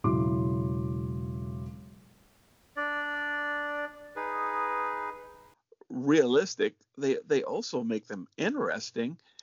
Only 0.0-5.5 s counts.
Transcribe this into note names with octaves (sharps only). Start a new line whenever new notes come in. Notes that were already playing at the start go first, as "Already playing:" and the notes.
E1 C#3 F#3 E4 C6 D6
D4 D5
D#4 G#4 B4